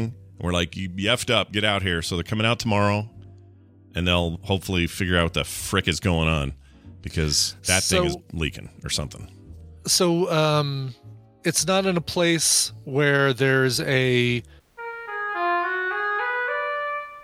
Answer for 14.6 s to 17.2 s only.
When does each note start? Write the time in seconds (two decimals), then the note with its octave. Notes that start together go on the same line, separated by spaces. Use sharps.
14.78 A#4
15.08 G#4
15.35 F4
15.63 F#4
15.91 G#4
16.20 B4
16.48 D5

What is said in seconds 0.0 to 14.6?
And we're like, you effed up. Get out here. So they're coming out tomorrow, and they'll hopefully figure out what the frick is going on because that thing is leaking or something. So um, it's not in a place where there's a